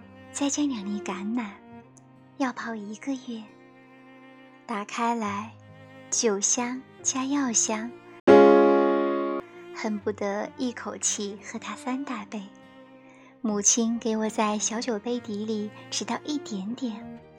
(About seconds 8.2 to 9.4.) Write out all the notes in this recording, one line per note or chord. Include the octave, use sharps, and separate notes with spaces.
G#3 C#4 F4 G#4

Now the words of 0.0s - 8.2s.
再加两粒橄榄，要泡一个月。打开来，酒香加药香，